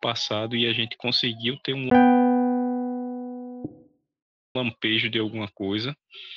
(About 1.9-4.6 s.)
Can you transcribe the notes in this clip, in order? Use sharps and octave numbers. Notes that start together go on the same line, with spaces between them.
B3 G5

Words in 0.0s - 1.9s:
passado e a gente conseguiu ter um